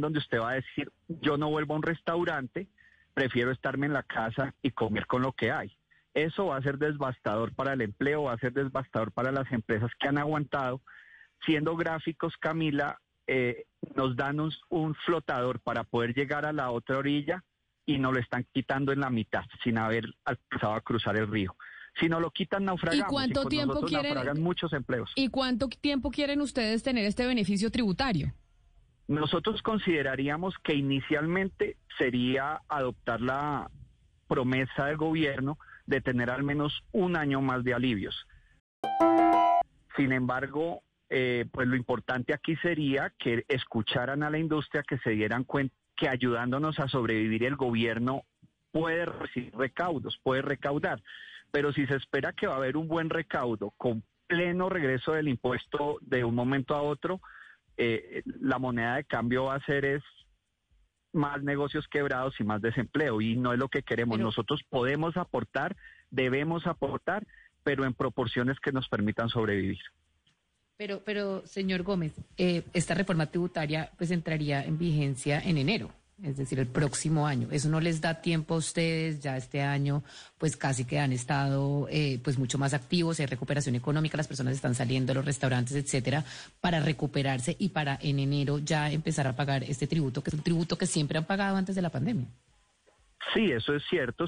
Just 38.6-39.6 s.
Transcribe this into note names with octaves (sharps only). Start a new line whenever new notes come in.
G5
E4
F5
B5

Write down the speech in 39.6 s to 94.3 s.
Sin embargo, eh, pues lo importante aquí sería que escucharan a la industria, que se dieran cuenta que ayudándonos a sobrevivir el gobierno puede recibir recaudos, puede recaudar. Pero si se espera que va a haber un buen recaudo con pleno regreso del impuesto de un momento a otro, eh, la moneda de cambio va a ser es más negocios quebrados y más desempleo y no es lo que queremos. Nosotros podemos aportar debemos aportar, pero en proporciones que nos permitan sobrevivir. Pero, pero señor Gómez, eh, esta reforma tributaria pues entraría en vigencia en enero, es decir, el próximo año. Eso no les da tiempo a ustedes, ya este año pues casi que han estado eh, pues mucho más activos, hay recuperación económica, las personas están saliendo de los restaurantes, etcétera, para recuperarse y para en enero ya empezar a pagar este tributo, que es un tributo que siempre han pagado antes de la pandemia. Sí, eso es cierto.